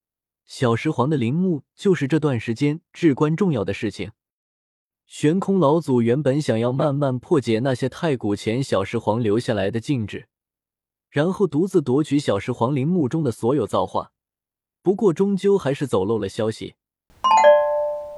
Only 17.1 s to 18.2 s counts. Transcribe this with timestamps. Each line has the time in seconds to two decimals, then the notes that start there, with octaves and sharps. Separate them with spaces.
17.24 C6
17.31 A5
17.37 F#5
17.44 D5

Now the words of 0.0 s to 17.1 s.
小石皇的陵墓就是这段时间至关重要的事情。悬空老祖原本想要慢慢破解那些太古前小石皇留下来的禁制，然后独自夺取小石皇陵墓中的所有造化。不过终究还是走漏了消息，